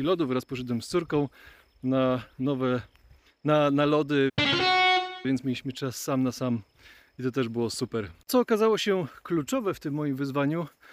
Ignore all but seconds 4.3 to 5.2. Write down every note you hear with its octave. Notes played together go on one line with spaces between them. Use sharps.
D4
C#4
F4
F#4